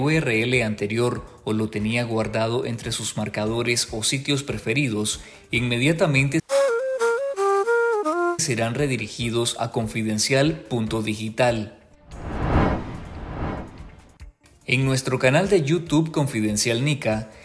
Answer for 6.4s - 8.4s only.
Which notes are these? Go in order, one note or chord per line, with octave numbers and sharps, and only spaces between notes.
C#5
A#4
C5
A#4
C#5
G4
A#4
G#4
D#4
F4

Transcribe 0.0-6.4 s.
URL anterior o lo tenía guardado entre sus marcadores o sitios preferidos, inmediatamente